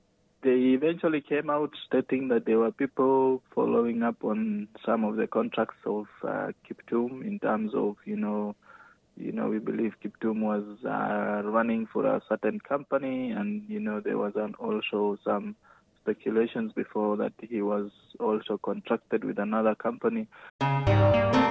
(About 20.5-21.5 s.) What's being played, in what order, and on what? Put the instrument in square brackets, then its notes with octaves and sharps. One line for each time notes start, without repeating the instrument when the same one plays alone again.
[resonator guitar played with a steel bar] C#3
[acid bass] G#2 [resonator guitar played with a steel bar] G3
[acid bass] A#3
[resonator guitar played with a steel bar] A3 C4 A#4